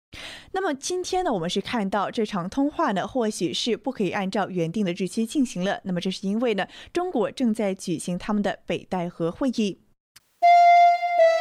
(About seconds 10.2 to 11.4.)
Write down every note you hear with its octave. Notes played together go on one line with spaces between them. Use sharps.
F5
E5